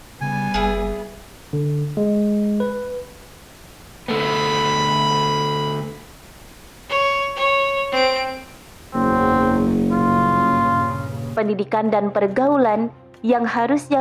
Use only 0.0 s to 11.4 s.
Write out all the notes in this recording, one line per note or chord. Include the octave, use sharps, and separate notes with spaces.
C#3 G3 B3 G#5
F#1 E4 G#4
D3
G#3
B4
D3 A3 B3 B5
C#5
C#5
C4 D7
F#1 E2 F#3 C4
G2 A#2 C#3 F4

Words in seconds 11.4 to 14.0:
pendidikan dan pergaulan yang harusnya